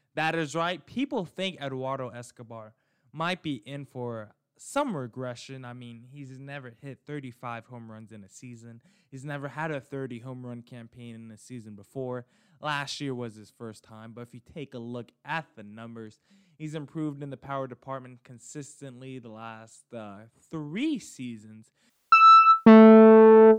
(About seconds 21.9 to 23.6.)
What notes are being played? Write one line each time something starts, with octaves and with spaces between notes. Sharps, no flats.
E6
A3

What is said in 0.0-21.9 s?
That is right. People think Eduardo Escobar might be in for some regression. I mean, he's never hit 35 home runs in a season. He's never had a 30 home run campaign in a season before. Last year was his first time, but if you take a look at the numbers, he's improved in the power department consistently the last uh, three seasons.